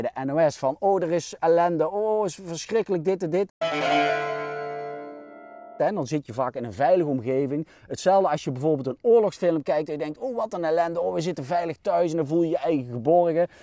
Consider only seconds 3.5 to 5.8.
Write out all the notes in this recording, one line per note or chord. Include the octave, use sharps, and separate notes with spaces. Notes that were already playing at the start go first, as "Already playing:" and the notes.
E3 E5
D3
C3
D3 F5
E5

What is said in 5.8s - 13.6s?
Hè? Dan zit je vaak in een veilige omgeving. Hetzelfde als je bijvoorbeeld een oorlogsfilm kijkt en je denkt oh wat een ellende, oh we zitten veilig thuis en dan voel je je eigen geborgen.